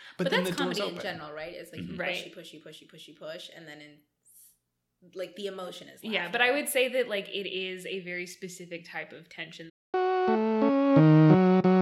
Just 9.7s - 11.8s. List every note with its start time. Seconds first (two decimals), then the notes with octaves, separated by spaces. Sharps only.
9.94 F#4
10.28 A3
10.62 C#4
10.96 D#3
11.30 F#3
11.64 F#3